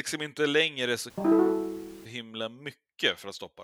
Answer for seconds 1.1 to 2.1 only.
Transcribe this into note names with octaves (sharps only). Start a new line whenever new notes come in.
G3
E4
A4
F#4
A4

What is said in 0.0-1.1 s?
liksom inte längre så